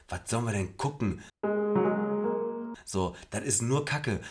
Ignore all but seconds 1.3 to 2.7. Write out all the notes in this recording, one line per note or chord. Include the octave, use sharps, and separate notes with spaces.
G#3
F#3
G#3
A#3